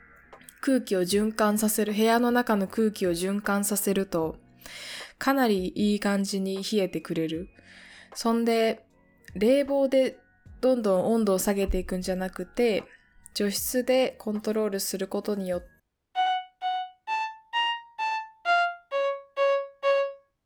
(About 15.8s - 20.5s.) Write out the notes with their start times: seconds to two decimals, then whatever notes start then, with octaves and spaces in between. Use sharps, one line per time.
16.16 F#5
16.62 F#5
17.08 A5
17.54 A#5
17.99 A5
18.46 F5
18.92 C#5
19.37 C#5
19.83 C#5